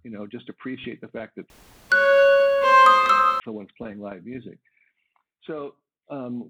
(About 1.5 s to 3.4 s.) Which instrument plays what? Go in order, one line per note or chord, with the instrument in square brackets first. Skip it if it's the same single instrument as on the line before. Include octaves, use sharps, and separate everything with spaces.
[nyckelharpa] C#5 [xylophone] F#6
[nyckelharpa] C5
[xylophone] D#6
D#6
E6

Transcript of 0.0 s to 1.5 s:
you know, just appreciate the fact that